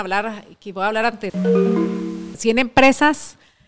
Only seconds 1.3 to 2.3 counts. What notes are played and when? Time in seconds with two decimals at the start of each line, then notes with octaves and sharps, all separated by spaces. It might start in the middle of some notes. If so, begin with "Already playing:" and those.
1.34 F#3
1.45 A#4
1.55 G4
1.66 A3
1.76 E4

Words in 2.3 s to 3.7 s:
100 empresas,